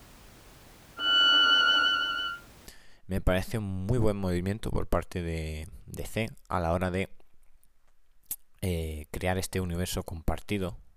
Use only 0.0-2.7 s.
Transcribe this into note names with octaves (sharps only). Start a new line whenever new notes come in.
F6 F#6